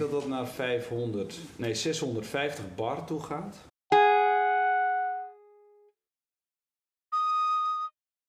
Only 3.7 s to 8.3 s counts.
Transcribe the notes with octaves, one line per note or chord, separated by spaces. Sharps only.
G#4 F#5
D#6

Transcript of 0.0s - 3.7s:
dat dat naar 500, nee 650 bar toe gaat.